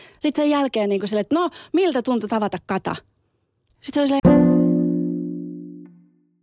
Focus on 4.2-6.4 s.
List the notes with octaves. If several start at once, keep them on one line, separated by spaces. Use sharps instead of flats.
F3 B3 C#4 D4